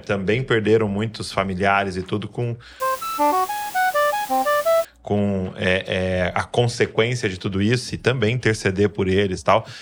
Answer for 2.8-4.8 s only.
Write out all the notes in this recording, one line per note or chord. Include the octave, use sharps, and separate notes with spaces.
C5
E6
D4
F#4
G#5
F#5
D5
G#5
C4
D5
E5